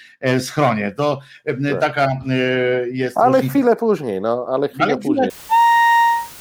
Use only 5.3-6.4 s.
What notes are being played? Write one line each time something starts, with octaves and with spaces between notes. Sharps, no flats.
A#5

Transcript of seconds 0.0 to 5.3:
e, schronie. To Tak. taka jest Ale różnica. chwilę później, no, ale chwilę Ale chwilę później.